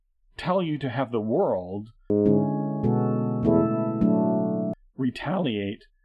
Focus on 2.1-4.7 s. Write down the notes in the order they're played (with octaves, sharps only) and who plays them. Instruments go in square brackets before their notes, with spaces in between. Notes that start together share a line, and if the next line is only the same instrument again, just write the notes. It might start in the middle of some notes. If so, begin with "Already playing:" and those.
Already playing: [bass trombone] G#2
[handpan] D3 G#3 C#4 E4
B2 G#3 B3 F#4 A4
[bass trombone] E2 [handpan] A3 E4 A4
[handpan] F#3 A3 D4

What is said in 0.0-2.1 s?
tell you to have the world